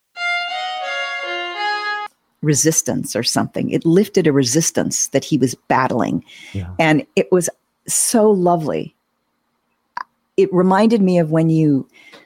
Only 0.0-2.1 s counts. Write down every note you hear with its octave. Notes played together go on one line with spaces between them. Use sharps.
F5
D#5 F#5
C#5 F5
F4
G#4 G#5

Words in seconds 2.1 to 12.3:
resistance or something. It lifted a resistance that he was battling, yeah. and it was so lovely. It reminded me of when you